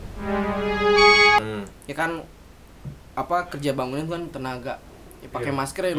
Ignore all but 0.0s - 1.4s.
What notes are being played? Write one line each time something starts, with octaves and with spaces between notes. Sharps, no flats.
G3 G#3
G#4
C#6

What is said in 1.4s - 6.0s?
Hmm. Ya kan apa kerja bangunan kan tenaga. Ya, pakai Iya. masker ya Iya.